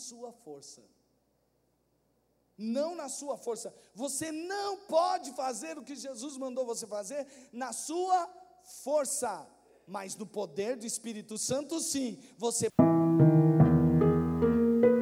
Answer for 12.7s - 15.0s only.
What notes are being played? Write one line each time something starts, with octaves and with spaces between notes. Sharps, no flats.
E3
D#3
E2
G#4
A#3
B4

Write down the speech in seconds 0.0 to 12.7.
sua força. Não na sua força. Você não pode fazer o que Jesus mandou você fazer na sua força mas no poder do Espírito Santo, sim, você